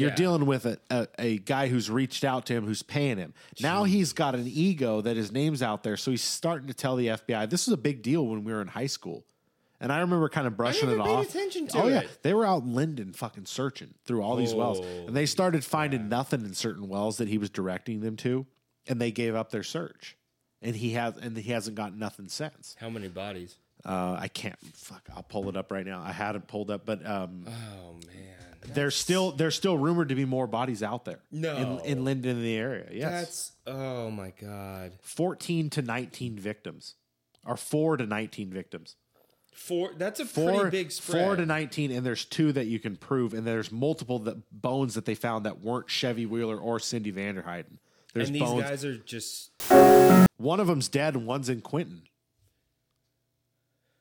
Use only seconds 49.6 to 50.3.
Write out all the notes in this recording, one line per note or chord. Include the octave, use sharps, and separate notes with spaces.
C#3 G#3 C#4 F#4
F#3